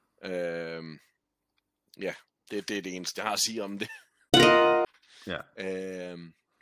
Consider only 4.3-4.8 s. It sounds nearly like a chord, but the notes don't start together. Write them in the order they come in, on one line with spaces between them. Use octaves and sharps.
F#5 F4 A#4 D#5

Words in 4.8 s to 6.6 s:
Ja. Øhm,